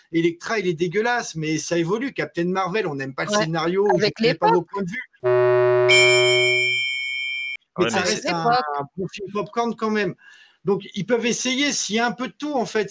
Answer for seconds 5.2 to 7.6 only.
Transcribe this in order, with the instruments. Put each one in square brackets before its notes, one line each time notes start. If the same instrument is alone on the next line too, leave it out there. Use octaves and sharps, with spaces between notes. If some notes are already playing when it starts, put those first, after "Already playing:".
[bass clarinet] B2
[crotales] C#7 D7 G7